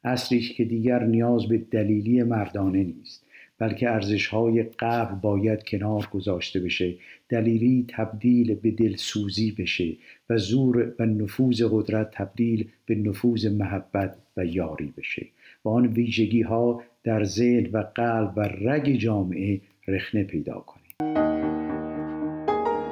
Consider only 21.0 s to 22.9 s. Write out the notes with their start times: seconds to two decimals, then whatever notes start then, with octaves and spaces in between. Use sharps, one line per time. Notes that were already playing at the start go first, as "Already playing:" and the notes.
Already playing: D#3 F#5
21.15 D#2 D#5
21.42 D#2
21.69 D#2
21.95 D#3
22.22 D#3
22.48 D#2 G#4 G#5
22.65 A#4 A#5
22.74 D#3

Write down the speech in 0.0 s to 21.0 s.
اصری که دیگر نیاز به دلیلی مردانه نیست. بلکه ارزش های قبل باید کنار گذاشته بشه. دلیلی تبدیل به دلسوزی بشه و زور و نفوذ قدرت تبدیل به نفوذ محبت و یاری بشه. و آن ویژگی ها در ذهن و قلب و رگ جامعه رخنه پیدا کنه